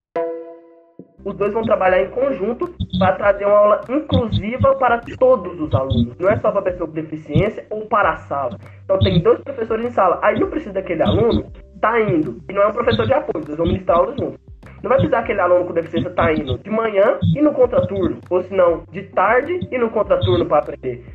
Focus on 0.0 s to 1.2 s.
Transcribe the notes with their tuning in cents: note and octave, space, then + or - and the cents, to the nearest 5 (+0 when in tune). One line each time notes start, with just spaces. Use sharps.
E4 +35 B4 +0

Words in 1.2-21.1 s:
Os dois vão trabalhar em conjunto para trazer uma aula inclusiva para todos os alunos. Não é só para pessoa com deficiência ou para a sala. Então tem dois professores em sala. Aí não precisa daquele aluno tá indo, e não é um professor de apoio, eles vão ministrar aulas juntos. Não vai precisar aquele aluno com deficiência tá indo de manhã e no contraturno, ou se não, de tarde e no contraturno para aprender.